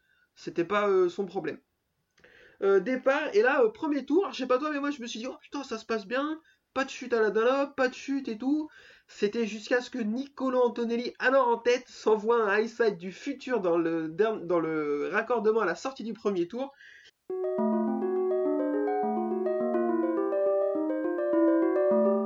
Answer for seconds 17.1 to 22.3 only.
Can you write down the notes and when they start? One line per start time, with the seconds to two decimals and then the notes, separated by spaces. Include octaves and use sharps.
17.30 F#4
17.44 D#5
17.58 A3
17.73 F4
17.88 C4
18.02 F#4
18.16 F#4
18.31 D#5
18.45 D4
18.59 C5
18.74 G#4
18.87 F#5
19.03 A3
19.17 F4
19.31 F#4
19.46 D#5
19.60 A#3
19.74 F4
19.89 E4
20.03 C5
20.17 G4
20.32 D5
20.46 G4
20.62 D#5
20.75 D#4
20.90 C5
21.04 F4
21.18 D5
21.33 E4
21.48 C5
21.62 F#4
21.76 D5
21.91 A3
22.05 G4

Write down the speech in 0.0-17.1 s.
C'était pas euh, son problème. Euh, départ et là euh, premier tour. Je sais pas toi mais moi je me suis dit oh putain ça se passe bien. Pas de chute à la Dunlop, pas de chute et tout. C'était jusqu'à ce que Niccolo Antonelli, alors en tête, s'envoie un high side du futur dans le, raccordement à la sortie du premier tour